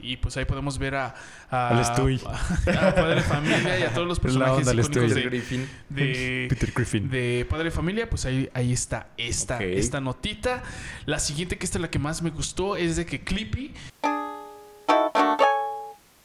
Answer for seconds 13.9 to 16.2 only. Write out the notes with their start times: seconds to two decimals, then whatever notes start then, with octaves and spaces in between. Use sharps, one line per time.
14.04 D4 G#4
14.89 D#4 E4 F#4 A4
15.15 A3 A#3 D4 F#4
15.39 A4 C#5 D5 G#5